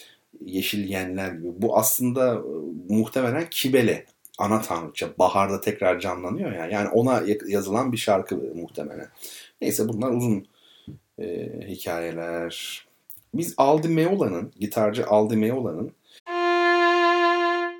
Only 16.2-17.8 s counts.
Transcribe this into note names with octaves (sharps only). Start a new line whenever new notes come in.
F4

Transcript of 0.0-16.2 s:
Yeşil yenler gibi. Bu aslında e, muhtemelen Kibele ana tanrıça. Baharda tekrar canlanıyor ya. Yani ona yazılan bir şarkı muhtemelen. Neyse bunlar uzun e, hikayeler. Biz Aldi Meola'nın, gitarcı Aldi Meola'nın